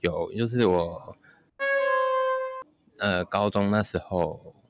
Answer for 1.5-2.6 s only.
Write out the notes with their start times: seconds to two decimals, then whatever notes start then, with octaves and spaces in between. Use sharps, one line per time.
1.61 C#5
1.80 C5